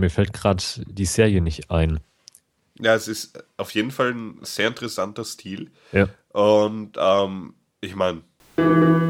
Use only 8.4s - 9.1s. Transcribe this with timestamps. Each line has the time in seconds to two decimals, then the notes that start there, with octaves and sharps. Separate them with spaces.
8.58 E3
8.70 E3
8.82 E3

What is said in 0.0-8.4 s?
Mir fällt gerade die Serie nicht ein. Ja, es ist auf jeden Fall ein sehr interessanter Stil. Ja. Und ähm, ich meine,